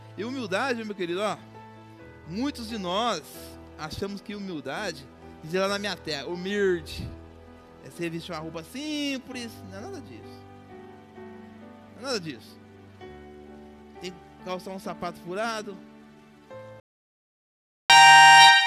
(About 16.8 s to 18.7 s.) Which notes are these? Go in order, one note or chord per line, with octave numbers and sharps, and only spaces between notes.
G5 A#5 A#6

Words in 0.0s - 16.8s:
E humildade, meu querido, ó, muitos de nós achamos que humildade, diz lá na minha terra, humilde, é você vestir uma roupa simples, não é nada disso. Não é nada disso. Tem que calçar um sapato furado.